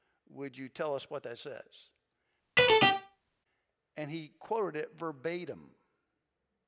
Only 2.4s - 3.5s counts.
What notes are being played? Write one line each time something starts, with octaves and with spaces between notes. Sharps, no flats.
B4
A4
G4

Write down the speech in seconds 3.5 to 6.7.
And he quoted it verbatim.